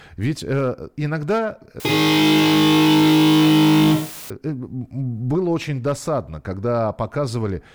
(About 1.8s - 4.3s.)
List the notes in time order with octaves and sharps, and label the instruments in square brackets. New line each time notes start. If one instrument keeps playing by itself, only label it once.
[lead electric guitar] D#3 G#4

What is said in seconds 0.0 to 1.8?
Ведь э, иногда